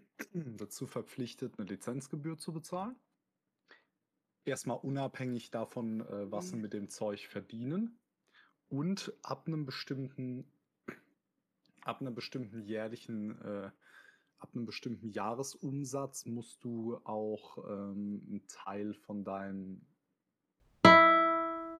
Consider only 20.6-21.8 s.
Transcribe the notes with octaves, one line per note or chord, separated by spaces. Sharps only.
E4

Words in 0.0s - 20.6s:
dazu verpflichtet, eine Lizenzgebühr zu bezahlen. Erstmal unabhängig davon, äh, was sie Mhm. mit dem Zeug verdienen. Und ab einem bestimmten ab einem bestimmten jährlichen, äh, ab einem bestimmten Jahresumsatz musst du auch ähm, einen Teil von deinem